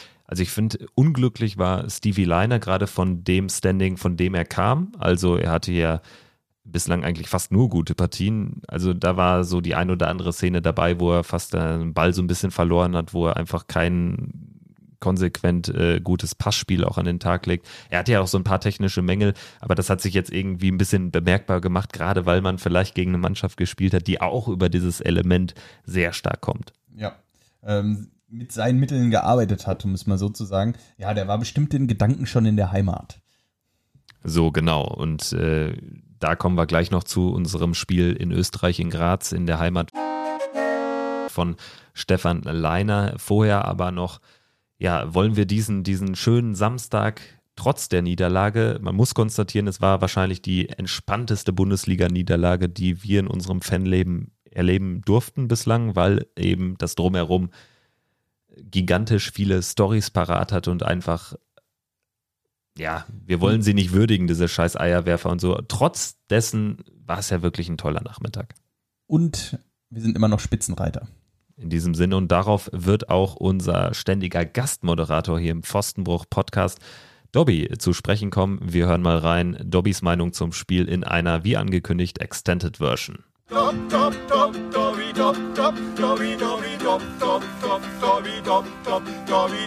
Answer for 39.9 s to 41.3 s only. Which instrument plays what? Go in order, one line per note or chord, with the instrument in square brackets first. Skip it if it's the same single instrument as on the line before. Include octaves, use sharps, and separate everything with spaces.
[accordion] C4 D#4 [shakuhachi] G#5
[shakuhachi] D#5
C#5
[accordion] A#3 C#4 [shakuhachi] D#5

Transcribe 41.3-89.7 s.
von Stefan Leiner. Vorher aber noch ja, wollen wir diesen, diesen schönen Samstag trotz der Niederlage, man muss konstatieren, es war wahrscheinlich die entspannteste Bundesliga-Niederlage, die wir in unserem Fanleben erleben durften bislang, weil eben das Drumherum gigantisch viele Stories parat hat und einfach, ja, wir wollen sie nicht würdigen, diese scheiß Eierwerfer und so. Trotz dessen war es ja wirklich ein toller Nachmittag. Und wir sind immer noch Spitzenreiter. In diesem Sinne und darauf wird auch unser ständiger Gastmoderator hier im Pfostenbruch Podcast Dobby zu sprechen kommen. Wir hören mal rein Dobbys Meinung zum Spiel in einer wie angekündigt Extended Version.